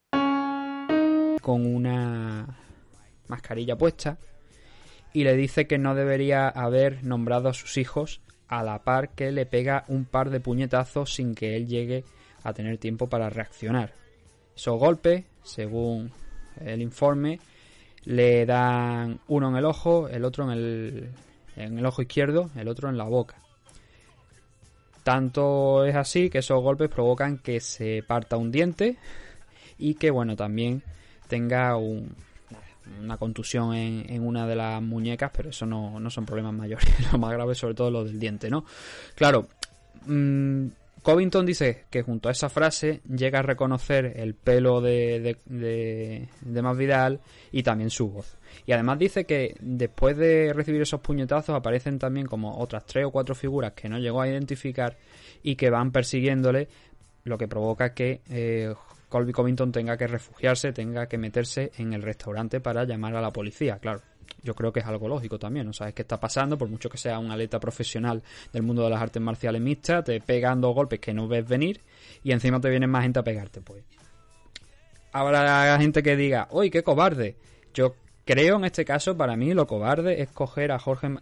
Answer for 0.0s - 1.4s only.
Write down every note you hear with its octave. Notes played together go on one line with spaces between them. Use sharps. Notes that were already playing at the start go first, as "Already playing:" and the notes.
C#4
D#4